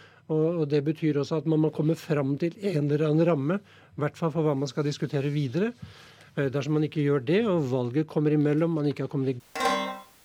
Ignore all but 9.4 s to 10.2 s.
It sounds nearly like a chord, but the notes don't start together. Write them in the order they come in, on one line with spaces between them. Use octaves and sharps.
D#3 C4 G3